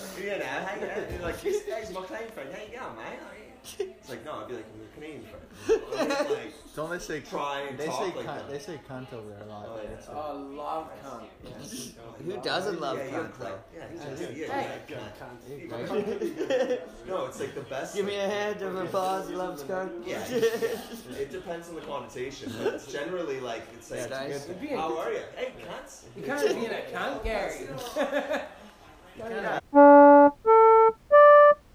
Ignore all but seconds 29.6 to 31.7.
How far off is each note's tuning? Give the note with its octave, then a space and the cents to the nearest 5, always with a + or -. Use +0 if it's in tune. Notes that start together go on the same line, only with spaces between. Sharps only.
D4 -40
A4 +25
D5 +0